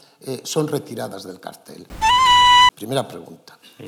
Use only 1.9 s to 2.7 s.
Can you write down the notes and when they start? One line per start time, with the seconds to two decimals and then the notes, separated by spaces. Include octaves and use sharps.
2.02 A5
2.10 B5
2.18 C6
2.26 B5